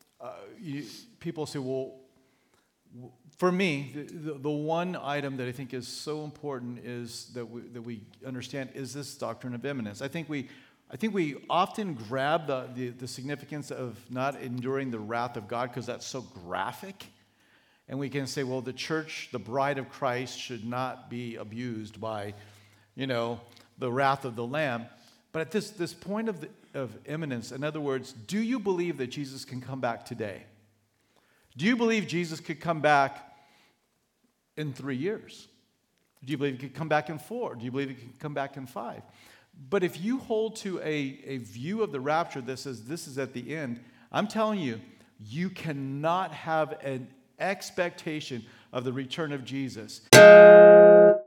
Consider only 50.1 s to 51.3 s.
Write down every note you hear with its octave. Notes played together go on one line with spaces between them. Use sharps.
F3 G#3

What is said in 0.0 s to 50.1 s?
uh, you, people say, well, for me, the, the, the one item that I think is so important is that we, that we understand is this doctrine of imminence. I think we, I think we often grab the, the, the significance of not enduring the wrath of God because that's so graphic. And we can say, well, the church, the bride of Christ, should not be abused by, you know, the wrath of the Lamb. But at this, this point of, the, of imminence, in other words, do you believe that Jesus can come back today? Do you believe Jesus could come back in three years? Do you believe he could come back in four? Do you believe he could come back in five? But if you hold to a, a view of the rapture that says this is at the end, I'm telling you, you cannot have an expectation of the return of Jesus.